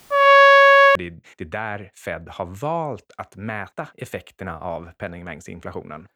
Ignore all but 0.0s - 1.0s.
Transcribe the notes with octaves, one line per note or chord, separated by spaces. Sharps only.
C#5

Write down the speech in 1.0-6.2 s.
det, det är där Fed har valt att mäta effekterna av penningmängdsinflationen.